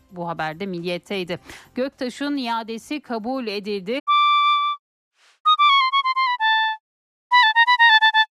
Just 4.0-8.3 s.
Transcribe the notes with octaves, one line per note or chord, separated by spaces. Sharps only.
D6
D#6
D6
C#6
C6
C#6
C6
C6
B5
A5
B5
A5
A#5
B5
A#5
A5
A5
A5